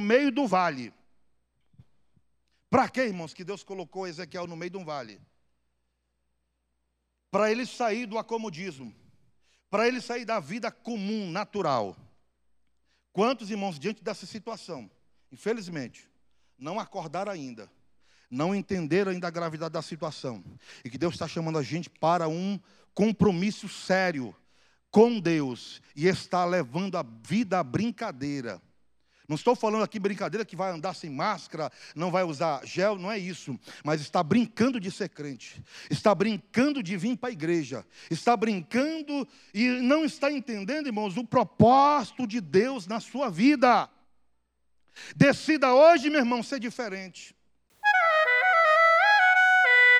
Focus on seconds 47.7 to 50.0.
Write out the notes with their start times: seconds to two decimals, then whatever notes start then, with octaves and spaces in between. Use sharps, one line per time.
47.85 G#5
47.93 F#5
48.02 E5
48.11 D#5
48.26 B4
48.42 F#5
48.53 E5
48.65 D#5
48.76 E5
49.04 G#5
49.19 F#5
49.35 F#5
49.66 B4